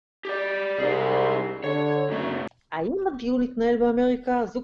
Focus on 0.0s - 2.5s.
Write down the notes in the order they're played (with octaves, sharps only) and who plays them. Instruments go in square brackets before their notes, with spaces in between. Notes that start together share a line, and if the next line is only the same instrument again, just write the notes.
[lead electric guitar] G4 D5
[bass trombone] C2 [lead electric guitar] D#4 G#4
[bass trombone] D3 [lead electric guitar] C#5
[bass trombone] F#1 [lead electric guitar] B1 A3